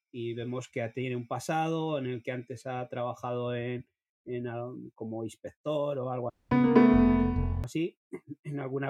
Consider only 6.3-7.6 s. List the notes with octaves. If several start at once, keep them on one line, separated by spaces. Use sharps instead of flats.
C#3 B3
A#3
A3 B3
F1
F1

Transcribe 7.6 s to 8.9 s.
así en alguna